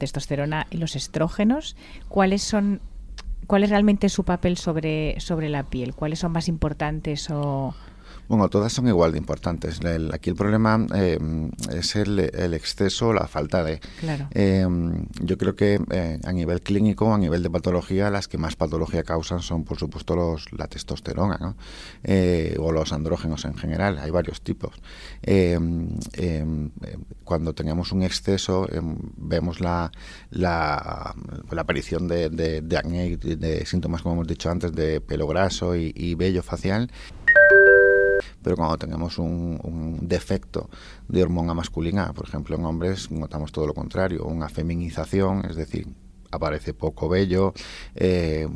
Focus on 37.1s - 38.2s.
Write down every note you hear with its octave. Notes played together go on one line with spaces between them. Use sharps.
A#6
D5 G6
G4 G6
B4 G6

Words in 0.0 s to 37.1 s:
testosterona y los estrógenos, ¿cuáles son ¿Cuál es realmente su papel sobre, sobre la piel? ¿Cuáles son más importantes o, bueno, todas son igual de importantes. aquí el problema eh, es el, exceso, la falta de. Claro. Eh, yo creo que eh, a nivel clínico, a nivel de patología, las que más patología causan son, por supuesto, los, la testosterona ¿no? o los andrógenos en general. Hay varios tipos. cuando tenemos un exceso, vemos la, la, aparición de, de, acné, de síntomas, como hemos dicho antes, de pelo graso y, y vello facial,